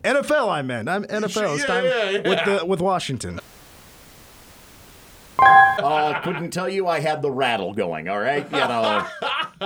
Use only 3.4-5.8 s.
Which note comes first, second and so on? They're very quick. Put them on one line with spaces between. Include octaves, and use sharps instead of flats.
C6 G5 G#6